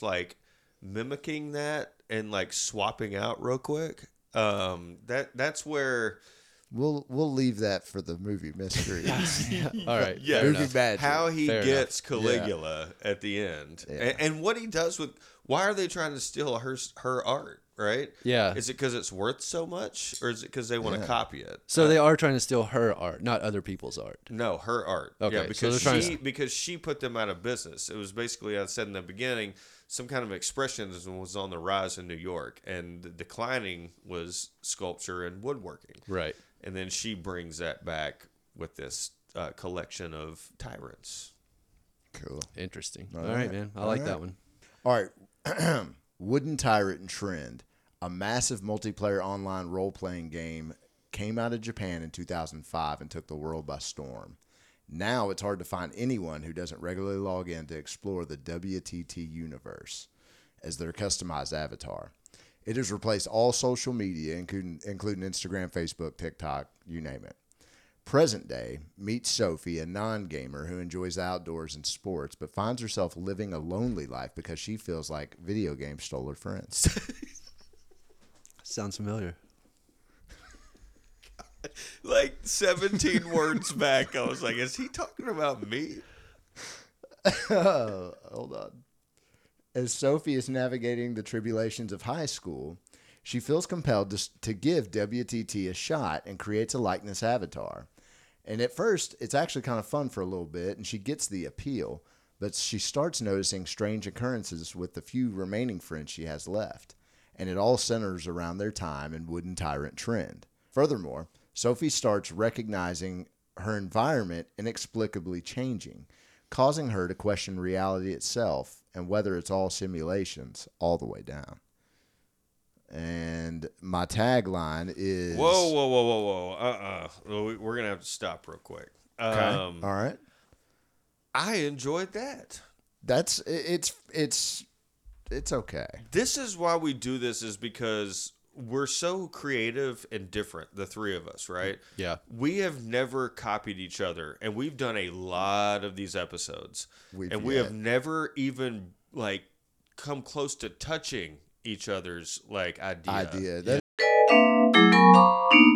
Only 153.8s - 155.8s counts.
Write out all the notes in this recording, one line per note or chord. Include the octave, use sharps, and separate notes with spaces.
A4 B4 D5 D#5 G#5
A#3 C4 D4 B4 E5 F5
F#3 A3 E4 G#4 D6 E6
F#3 B3 A#4 G#5 B5 C#6
C5 F5 A#5 B5 C#6 D6
A#3 B3 D4 D#4